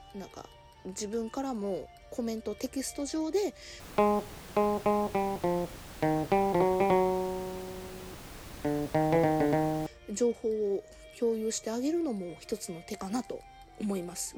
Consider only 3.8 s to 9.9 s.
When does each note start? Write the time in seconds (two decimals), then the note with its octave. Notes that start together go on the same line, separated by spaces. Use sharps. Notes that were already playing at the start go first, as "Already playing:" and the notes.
3.98 G#3
4.57 G#3
4.86 G#3
5.15 G3
5.44 F3
6.03 D#3
6.32 G3
6.54 F3
6.60 F#3
6.80 G3
6.90 F#3
8.65 D3
8.95 D#3
9.13 E3
9.24 D#3
9.40 D3
9.53 D#3